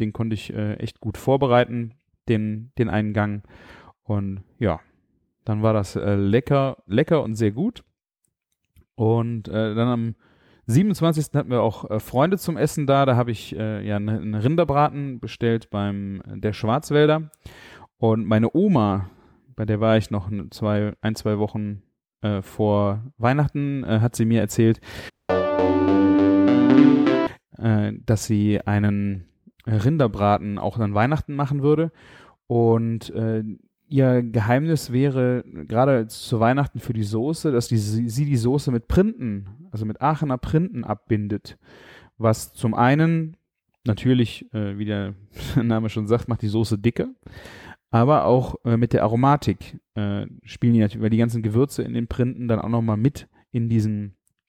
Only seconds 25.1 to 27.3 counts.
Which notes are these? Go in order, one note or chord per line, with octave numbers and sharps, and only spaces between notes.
F#2 D4
F#2
G2
G2
B2
C3
D3
C3 E4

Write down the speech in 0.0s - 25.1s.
Den konnte ich äh, echt gut vorbereiten, den, den Eingang. Und ja, dann war das äh, lecker, lecker und sehr gut. Und äh, dann am 27. hatten wir auch äh, Freunde zum Essen da. Da habe ich äh, ja einen Rinderbraten bestellt beim äh, der Schwarzwälder. Und meine Oma, bei der war ich noch zwei, ein, zwei Wochen äh, vor Weihnachten, äh, hat sie mir erzählt,